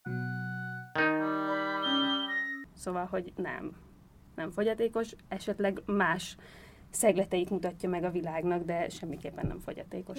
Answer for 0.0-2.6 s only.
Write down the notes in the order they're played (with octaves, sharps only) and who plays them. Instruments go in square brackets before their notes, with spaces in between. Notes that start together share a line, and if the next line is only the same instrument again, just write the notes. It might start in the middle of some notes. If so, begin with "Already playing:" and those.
[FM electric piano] B2 F#3 [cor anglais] F#5
[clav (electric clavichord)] D#3 D#4 [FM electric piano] G6 A6
[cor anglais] G3
[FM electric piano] D5 G6 [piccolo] B5
[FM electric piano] C#4 D#6 E6 [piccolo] G7
[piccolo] A#6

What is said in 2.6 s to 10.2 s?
Szóval, hogy nem nem fogyatékos, esetleg más szegleteit mutatja meg a világnak, de semmiképpen nem fogyatékos.